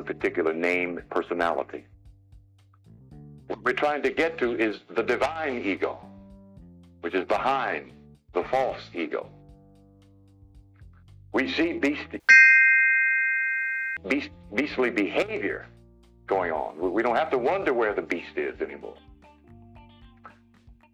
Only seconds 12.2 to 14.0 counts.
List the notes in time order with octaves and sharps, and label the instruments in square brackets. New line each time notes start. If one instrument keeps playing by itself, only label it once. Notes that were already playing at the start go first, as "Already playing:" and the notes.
[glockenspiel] G6 A#6 C7 D#7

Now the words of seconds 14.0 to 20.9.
beast, beastly behavior going on. We don't have to wonder where the beast is anymore.